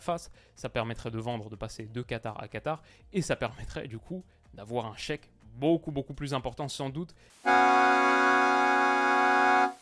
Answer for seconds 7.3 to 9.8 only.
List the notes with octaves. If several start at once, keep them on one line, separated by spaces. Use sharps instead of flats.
B3 C#4 F#4 F5 F#5 G#5